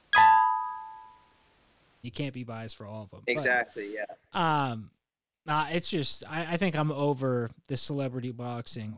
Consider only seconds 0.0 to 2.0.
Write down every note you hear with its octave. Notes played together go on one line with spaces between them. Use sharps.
A5 B5 D#6 G#6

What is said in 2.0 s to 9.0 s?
You can't be biased for all of them. But, Exactly. Yeah. um, uh, it's just I, I think I'm over the celebrity boxing.